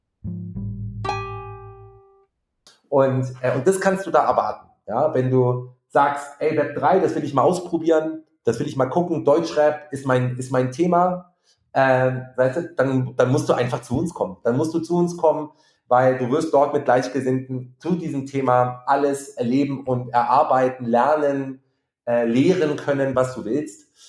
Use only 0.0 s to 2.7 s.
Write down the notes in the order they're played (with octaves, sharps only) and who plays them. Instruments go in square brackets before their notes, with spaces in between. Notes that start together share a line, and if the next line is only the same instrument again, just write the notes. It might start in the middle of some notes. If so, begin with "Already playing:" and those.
[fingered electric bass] G#2 F3
G#1 A2 G3
[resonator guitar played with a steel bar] G4 G#5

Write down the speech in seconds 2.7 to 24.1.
und äh, und das kannst du da erwarten. Ja, wenn du sagst, ey Web 3, das will ich mal ausprobieren, das will ich mal gucken, Deutschrap ist mein ist mein Thema, äh, weißt du, dann, dann musst du einfach zu uns kommen. Dann musst du zu uns kommen, weil du wirst dort mit Gleichgesinnten zu diesem Thema alles erleben und erarbeiten, lernen, äh, lehren können, was du willst.